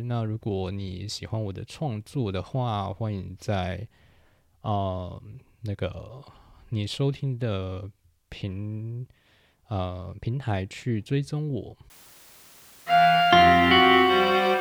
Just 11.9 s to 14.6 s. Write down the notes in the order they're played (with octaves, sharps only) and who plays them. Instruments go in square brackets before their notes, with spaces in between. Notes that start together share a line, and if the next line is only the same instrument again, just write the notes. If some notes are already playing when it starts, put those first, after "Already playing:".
[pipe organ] E3 [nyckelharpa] F5
[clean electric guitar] F2 F4 [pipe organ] C4 G4
[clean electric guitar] F#4
[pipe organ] G3 C5 [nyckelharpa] D6